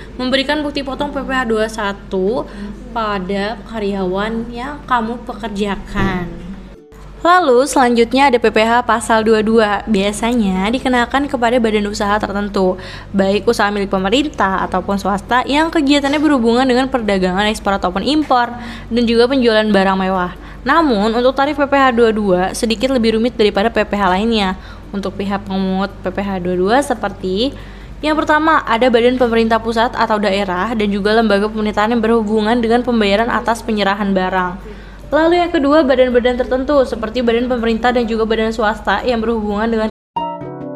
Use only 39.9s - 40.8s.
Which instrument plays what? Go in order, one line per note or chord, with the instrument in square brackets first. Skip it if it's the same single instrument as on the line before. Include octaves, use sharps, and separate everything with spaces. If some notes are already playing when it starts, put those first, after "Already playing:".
[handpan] F3 D4 E5 [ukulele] A#5
[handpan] C#3 F#4 B4 [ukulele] D#4
[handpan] C4 D4 B4